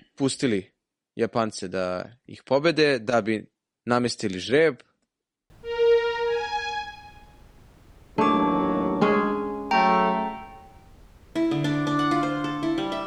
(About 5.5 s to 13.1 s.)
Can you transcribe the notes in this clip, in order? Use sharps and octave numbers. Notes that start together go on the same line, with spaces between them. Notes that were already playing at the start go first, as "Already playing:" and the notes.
A#4
G#5
A1 D#2 F#3 A3 D4 C#5 D6
G#3 C#4 G#4
F#3 A3 G5 A#5
E4
D3
D4
D4
F#5
F4
C5
A4
E4
G3
E5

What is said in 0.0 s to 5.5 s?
pustili Japance da ih pobede, da bi namestili žreb,